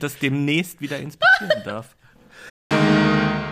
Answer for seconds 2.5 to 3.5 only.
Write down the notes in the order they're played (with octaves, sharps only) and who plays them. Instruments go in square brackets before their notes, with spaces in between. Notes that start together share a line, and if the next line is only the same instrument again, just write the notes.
[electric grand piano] D2 D#3 G#3 A#3 A#4 D#5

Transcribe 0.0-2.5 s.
das demnächst wieder inspizieren darf.